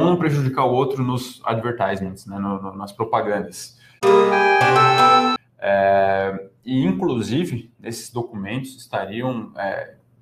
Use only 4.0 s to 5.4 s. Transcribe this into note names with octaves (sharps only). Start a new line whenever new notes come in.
G3 G#3 A#3 D#6
G5 G#5
C3 D4 F#4
A4 G5 E6
B3 G5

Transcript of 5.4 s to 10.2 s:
É, e, inclusive, esses documentos estariam é,